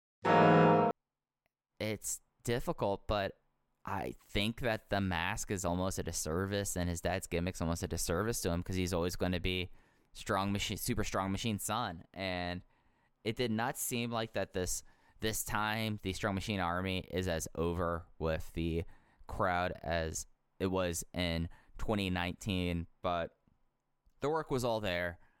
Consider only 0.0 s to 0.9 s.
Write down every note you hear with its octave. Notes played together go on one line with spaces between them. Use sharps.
G#2 E3 F#3 A3 A#3 D#4